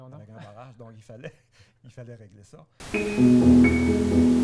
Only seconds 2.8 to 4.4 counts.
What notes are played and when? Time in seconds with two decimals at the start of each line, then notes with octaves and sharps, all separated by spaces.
2.94 G#3 D#7
3.18 B2
3.41 E2
3.64 E2 C#7
3.88 G#3
4.11 E2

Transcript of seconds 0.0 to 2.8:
avec un barrage, donc il fallait, il fallait régler ça.